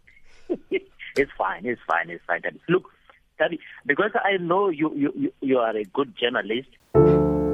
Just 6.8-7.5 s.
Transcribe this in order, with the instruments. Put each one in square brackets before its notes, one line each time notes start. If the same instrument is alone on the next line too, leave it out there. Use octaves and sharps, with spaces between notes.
[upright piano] D2 D3 F3 A4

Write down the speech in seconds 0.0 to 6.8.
it's fine. It's fine. It's fine. Look, Daddy, because I know you, you, you are a good journalist.